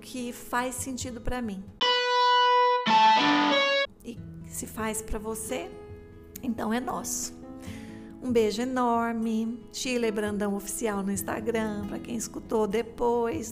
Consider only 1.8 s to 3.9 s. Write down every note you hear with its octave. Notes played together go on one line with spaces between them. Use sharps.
B4
A3 A5
B3 D4
C#5